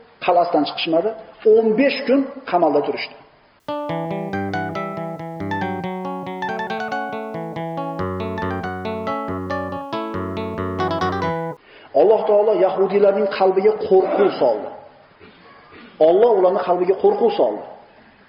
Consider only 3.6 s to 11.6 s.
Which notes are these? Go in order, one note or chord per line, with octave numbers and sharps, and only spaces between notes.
D4
E3
G3
G2 G5
E3 F#5
G3 E5
E3
E3
G2
A5
F#3 G5
F#3
C#4
F#3
A5
A3 G5
A5
A3 G5
F#5
C#4 F#5
A3
E3
E3
C#4
F#2
A3
F#2 A5
G5
F#2 F#5
A3
C#4 E5
F#2
C#4 D5
C#4
A3 E4
F#2
A3
F#2
E3 F#4
E4
F#2 F#4
G4
E3 B4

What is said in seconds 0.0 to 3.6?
qalasidan chiqishmadi. 15 kun qamalda turishdi.